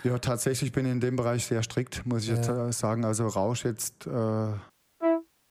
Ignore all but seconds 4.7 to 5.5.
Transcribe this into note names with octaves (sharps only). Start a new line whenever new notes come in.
E4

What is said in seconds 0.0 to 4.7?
Ja, tatsächlich bin ich in dem Bereich sehr strikt, muss ich ja. jetzt sagen. Also Rausch jetzt äh,